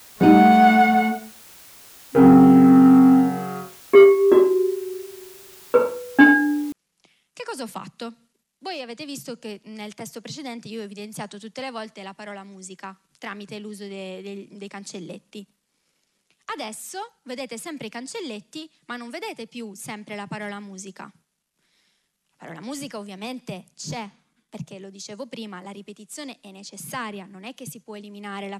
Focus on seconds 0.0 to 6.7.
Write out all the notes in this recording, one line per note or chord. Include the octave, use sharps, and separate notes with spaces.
G3 A3 D#4 F#5
C#3 F#3 C4 A#4
G4
F#4
B4
D4